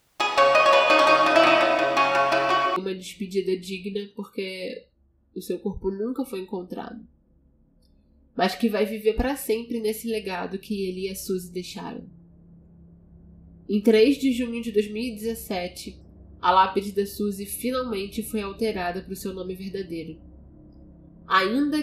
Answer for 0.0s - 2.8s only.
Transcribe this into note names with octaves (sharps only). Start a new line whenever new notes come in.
B3 G#4
C#3 C#5
B3 D#5
C#5
C#3 B4
C#3 D#4
C#4
F#3 D#4
C#3 D#4
E4
B3 D#4
C#3 B3
C#3
F#3 C#4
C#3
C#3 E4
C#3 F#4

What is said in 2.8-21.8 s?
uma despedida digna porque o seu corpo nunca foi encontrado. Mas que vai viver para sempre nesse legado que ele e a Suzy deixaram. Em 3 de junho de 2017, a lápide da Suzy finalmente foi alterada para o seu nome verdadeiro. Ainda